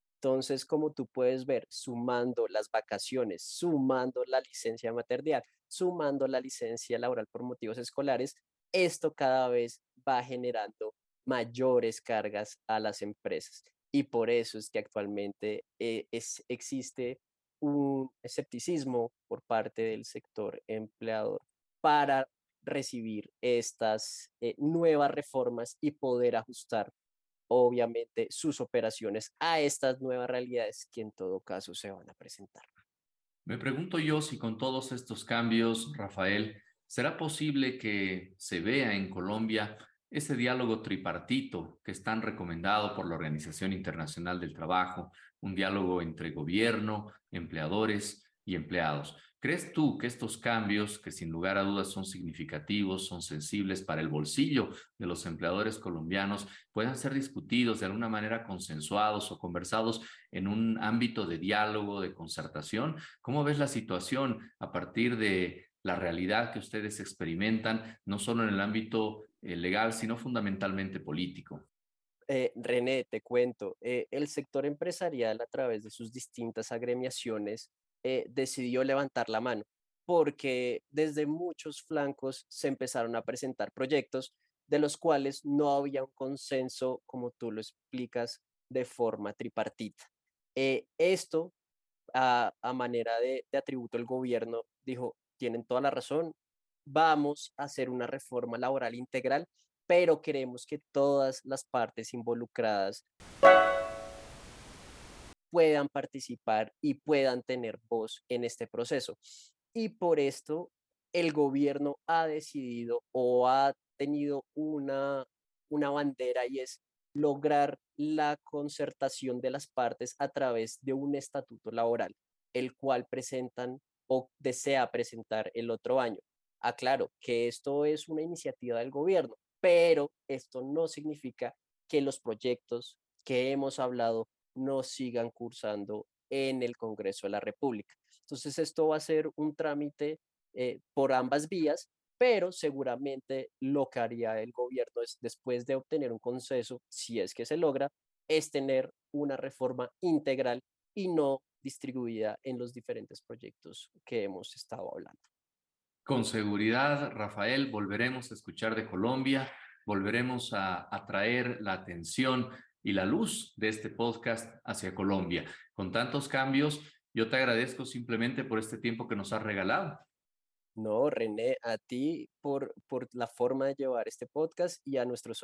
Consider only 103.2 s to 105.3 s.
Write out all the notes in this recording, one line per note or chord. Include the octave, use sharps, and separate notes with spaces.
C#5 E5 F#5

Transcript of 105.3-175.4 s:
puedan participar y puedan tener voz en este proceso. Y por esto el gobierno ha decidido o ha tenido una, una bandera y es lograr la concertación de las partes a través de un estatuto laboral, el cual presentan o desea presentar el otro año. Aclaro que esto es una iniciativa del gobierno, pero esto no significa que los proyectos que hemos hablado no sigan cursando en el Congreso de la República. Entonces, esto va a ser un trámite eh, por ambas vías, pero seguramente lo que haría el gobierno es, después de obtener un consenso, si es que se logra, es tener una reforma integral y no distribuida en los diferentes proyectos que hemos estado hablando. Con seguridad, Rafael, volveremos a escuchar de Colombia, volveremos a atraer la atención y la luz de este podcast hacia Colombia. Con tantos cambios, yo te agradezco simplemente por este tiempo que nos has regalado. No, René, a ti por, por la forma de llevar este podcast y a nuestros